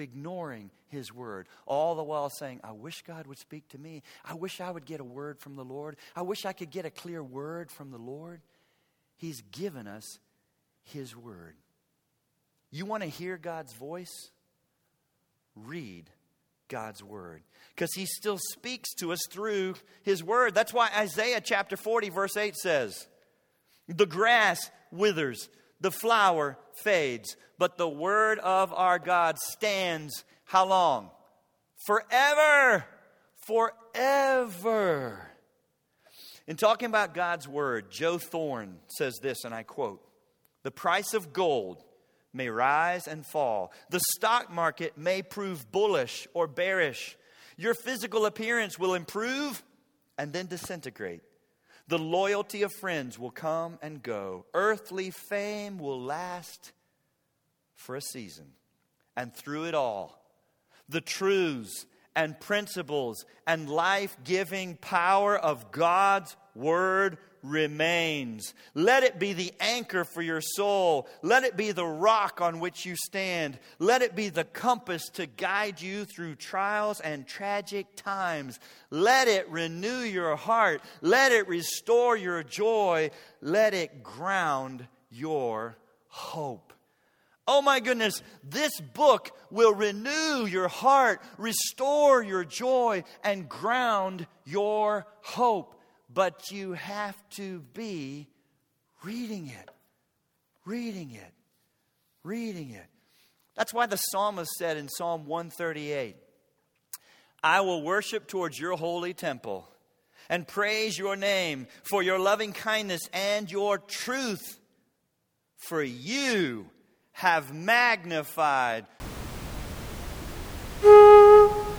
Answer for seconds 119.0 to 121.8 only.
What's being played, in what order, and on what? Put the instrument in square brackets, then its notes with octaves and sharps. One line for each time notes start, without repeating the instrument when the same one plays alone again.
[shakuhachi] G#4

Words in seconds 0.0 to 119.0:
ignoring his word, all the while saying, I wish God would speak to me. I wish I would get a word from the Lord. I wish I could get a clear word from the Lord. He's given us his word. You want to hear God's voice? Read God's word because he still speaks to us through his word. That's why Isaiah chapter 40, verse 8 says, The grass withers the flower fades, but the word of our God stands how long? Forever. Forever. In talking about God's word, Joe Thorn says this, and I quote The price of gold may rise and fall, the stock market may prove bullish or bearish. Your physical appearance will improve and then disintegrate. The loyalty of friends will come and go. Earthly fame will last for a season. And through it all, the truths and principles and life giving power of God's Word remains. Let it be the anchor for your soul. Let it be the rock on which you stand. Let it be the compass to guide you through trials and tragic times. Let it renew your heart. Let it restore your joy. Let it ground your hope. Oh my goodness, this book will renew your heart, restore your joy, and ground your hope but you have to be reading it, reading it, reading it. That's why the psalmist said in Psalm 138 I will worship towards your holy temple and praise your name for your loving kindness and your truth. For you have magnified